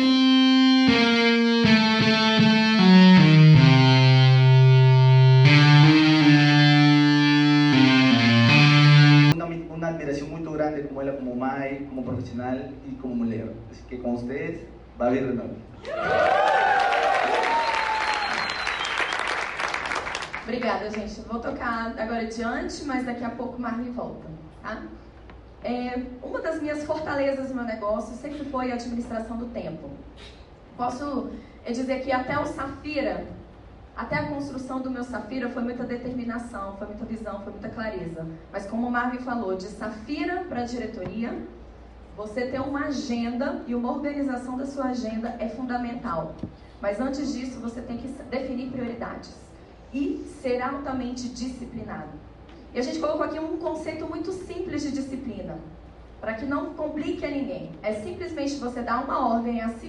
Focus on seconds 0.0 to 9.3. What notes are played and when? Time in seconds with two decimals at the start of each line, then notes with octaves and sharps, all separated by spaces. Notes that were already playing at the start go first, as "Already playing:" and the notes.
Already playing: C4
0.88 A#3
1.65 A3
2.02 A3
2.40 A3
2.79 F#3
3.17 D#3
3.55 C3
5.45 D3
5.83 D#3
6.21 D3
7.72 C3
8.11 A#2
8.49 D3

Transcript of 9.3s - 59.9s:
uma, uma admiração muito grande como ela como mãe, como profissional e como mulher. Que com vocês vai vir de novo. Obrigada, gente. Vou tocar agora adiante, mas daqui a pouco Marley volta, tá? É, uma das minhas fortalezas no meu negócio sempre foi a administração do tempo. Posso é, dizer que até o Safira, até a construção do meu Safira foi muita determinação, foi muita visão, foi muita clareza. Mas como o Marvin falou, de Safira para diretoria, você ter uma agenda e uma organização da sua agenda é fundamental. Mas antes disso, você tem que definir prioridades e ser altamente disciplinado. E a gente colocou aqui um conceito muito simples de disciplina, para que não complique a ninguém. É simplesmente você dar uma ordem a si